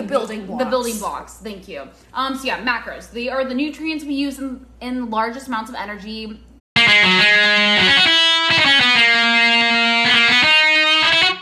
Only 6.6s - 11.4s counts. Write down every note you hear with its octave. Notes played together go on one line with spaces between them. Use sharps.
A#3
G#3
F#3
G#3
F#3
C#4
F#4
E4
E4
D#4
C#4
B3
A#3
B3
A#3
B3
D#4
E4
E4
F#4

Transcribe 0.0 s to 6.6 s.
The building The building blocks. Thank you. Um. So yeah, macros. They are the nutrients we use in in largest amounts of energy